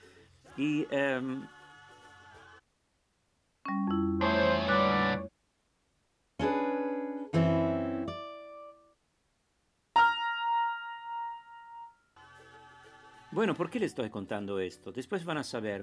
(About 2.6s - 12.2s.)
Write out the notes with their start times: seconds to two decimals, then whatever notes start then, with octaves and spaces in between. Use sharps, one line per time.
3.66 G3 C#4
3.87 F2 E4
4.21 E2 A3 E4 C5 C#5
4.68 A#2 D3 G3 B4 D5 F#6
6.39 C#4 D4 G#4 B4
7.33 F#2 E3 C4 C#4 E4
8.08 D5
9.96 A#5 F6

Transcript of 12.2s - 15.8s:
bueno, ¿por qué les estoy contando esto? Después van a saber.